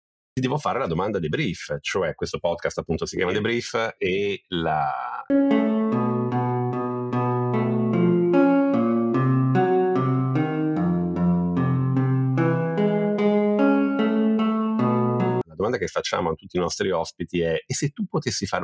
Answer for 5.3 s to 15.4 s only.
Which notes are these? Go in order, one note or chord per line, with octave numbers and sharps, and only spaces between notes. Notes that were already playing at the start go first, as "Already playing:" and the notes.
Already playing: C#4
A3
B2
B2
B2
B2
A3
F3
C#4
A#2
C3
F#3
C3
D#3
F2
F2
C3
C3
E3
G#3
G#3
C#4
A3
A3
B2
F#3